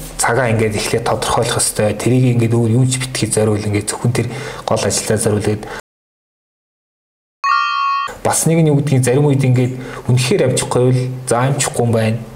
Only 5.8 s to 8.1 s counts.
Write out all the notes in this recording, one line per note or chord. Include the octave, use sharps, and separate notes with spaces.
C#6 D6 F6 A#6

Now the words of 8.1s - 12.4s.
бас нэг нь юу гэдгийг зарим үед ингээд үнэхээр амжихгүй бол за амжихгүй юм байна